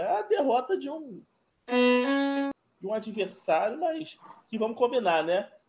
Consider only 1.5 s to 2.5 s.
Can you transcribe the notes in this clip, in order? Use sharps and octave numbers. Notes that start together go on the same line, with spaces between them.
B3
C#4